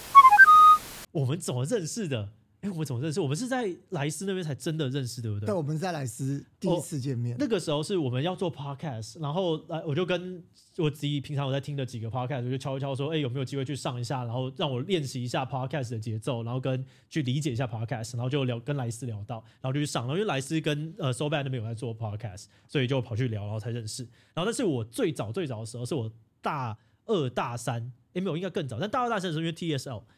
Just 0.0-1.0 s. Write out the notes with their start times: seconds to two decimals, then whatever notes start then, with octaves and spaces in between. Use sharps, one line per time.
0.15 C#6
0.23 C6
0.31 G#5
0.39 G6
0.46 D#6